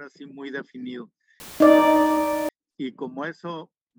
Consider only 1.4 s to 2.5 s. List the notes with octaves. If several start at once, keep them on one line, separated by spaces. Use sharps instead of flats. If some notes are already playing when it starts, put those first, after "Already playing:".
D#4 D5